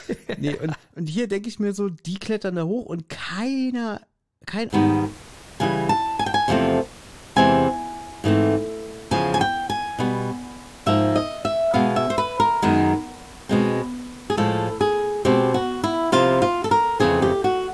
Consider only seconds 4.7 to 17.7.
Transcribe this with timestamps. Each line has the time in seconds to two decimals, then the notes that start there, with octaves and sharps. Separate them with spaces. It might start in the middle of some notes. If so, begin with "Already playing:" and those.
4.73 G#2 D#3 G3 B3
5.60 C#3 E3 G3 G#5
5.89 A5
6.19 G#5
6.26 G5
6.34 G#5
6.48 E2 C3 F3 A3 C4
7.36 E2 C3 E3 G#3 C4 G#5
8.24 G#2 E3 A3 C4
9.11 E2 C#3 F3 G#5
9.34 G#5
9.41 G5
9.70 G#5
9.98 B2 G3 B3
10.86 G#2 F3 A#3 E5
11.16 D#5
11.45 E5
11.74 B2 G#3 B3 F5
11.96 E5
12.10 C5
12.18 B4
12.40 A#4
12.62 F#2 D#3 G#3 B3
13.49 B2 G#3 C4
14.30 G#4
14.37 A2 F3 G#3 A4
14.81 G#4
15.25 B2 G#3 C4 G4
15.54 F#4
15.84 E4
16.12 C3 F3 A#3 F4
16.42 F4
16.64 A4
16.71 A#4
17.00 F2 C#3 E3 A3 C4 G#4
17.22 G4
17.44 F#4